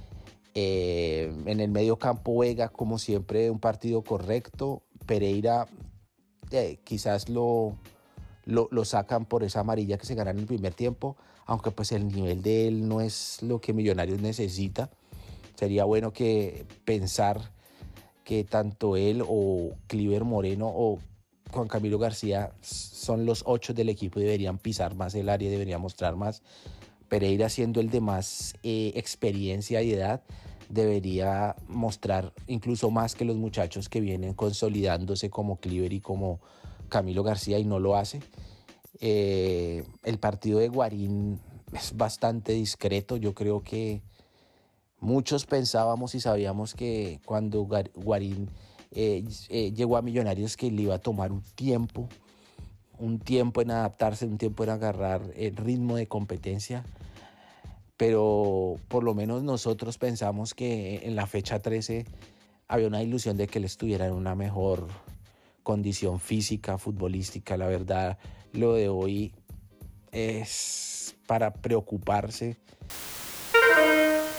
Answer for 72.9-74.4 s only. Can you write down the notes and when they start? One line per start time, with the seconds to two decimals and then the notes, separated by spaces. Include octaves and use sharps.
73.54 A#4
73.62 C5
73.69 E4
73.76 D#4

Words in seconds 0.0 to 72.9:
eh, en el medio campo Vega, como siempre, un partido correcto. Pereira eh, quizás lo, lo, sacan por esa amarilla que se gana en el primer tiempo, aunque pues el nivel de él no es lo que Millonarios necesita. Sería bueno que pensar que tanto él o Cliver Moreno o Juan Camilo García son los ocho del equipo, deberían pisar más el área, deberían mostrar más. Pereira siendo el de más eh, experiencia y edad, debería mostrar incluso más que los muchachos que vienen consolidándose como Cliver y como Camilo García y no lo hace. Eh, el partido de Guarín es bastante discreto. Yo creo que muchos pensábamos y sabíamos que cuando Guarín eh, llegó a Millonarios que le iba a tomar un tiempo, un tiempo en adaptarse, un tiempo en agarrar el ritmo de competencia. Pero por lo menos nosotros pensamos que en la fecha 13 había una ilusión de que él estuviera en una mejor condición física, futbolística. La verdad, lo de hoy es para preocuparse.